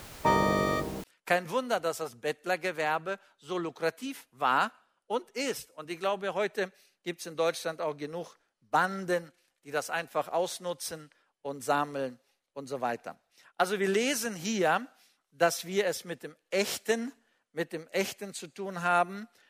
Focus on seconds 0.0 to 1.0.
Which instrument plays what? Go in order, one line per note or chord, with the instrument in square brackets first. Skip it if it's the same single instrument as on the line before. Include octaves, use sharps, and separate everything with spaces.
[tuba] G1 [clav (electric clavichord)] C2 D#3 [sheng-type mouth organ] D#5 D6 [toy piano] A#5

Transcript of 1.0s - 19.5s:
Kein Wunder, dass das Bettlergewerbe so lukrativ war und ist. Und ich glaube, heute gibt es in Deutschland auch genug Banden, die das einfach ausnutzen und sammeln und so weiter. Also wir lesen hier, dass wir es mit dem Echten, mit dem Echten zu tun haben.